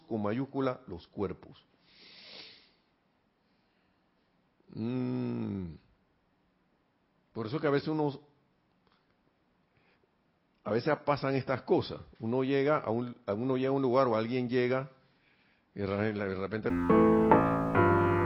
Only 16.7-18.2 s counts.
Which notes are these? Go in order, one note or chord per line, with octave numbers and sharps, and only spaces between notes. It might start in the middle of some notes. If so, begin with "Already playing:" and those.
Already playing: F2
E3 A3
A1
G2 F3